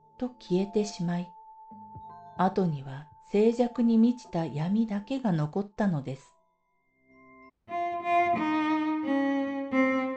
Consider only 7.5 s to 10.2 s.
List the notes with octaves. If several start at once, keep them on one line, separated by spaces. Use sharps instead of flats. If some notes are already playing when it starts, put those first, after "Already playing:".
F4
F4
D#4
C#4
C4